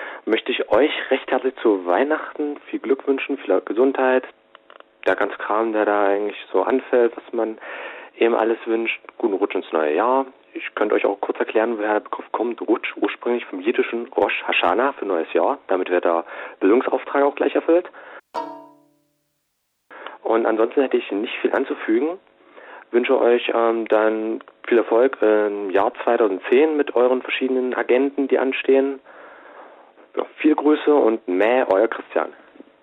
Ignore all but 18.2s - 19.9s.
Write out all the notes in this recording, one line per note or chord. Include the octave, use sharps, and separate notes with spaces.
D3 E4 A#5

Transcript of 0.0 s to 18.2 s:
möchte ich euch recht herzlich zu Weihnachten viel Glück wünschen, viel Gesundheit, der ganze Kram, der da eigentlich so anfällt, was man eben alles wünscht. Guten Rutsch ins neue Jahr. Ich könnte euch auch kurz erklären, woher der Begriff kommt. Rutsch ursprünglich vom jiddischen Rosh Hashanah für neues Jahr. Damit wird der Bildungsauftrag auch gleich erfüllt.